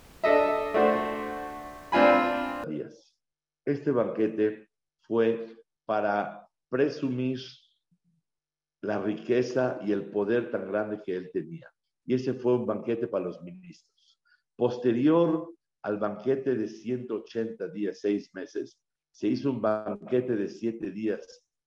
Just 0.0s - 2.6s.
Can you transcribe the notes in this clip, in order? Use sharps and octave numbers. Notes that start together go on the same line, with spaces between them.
D4 A4 D#5 E5
A3 D4 F#4 C5
C4 D4 F4 G#5 B5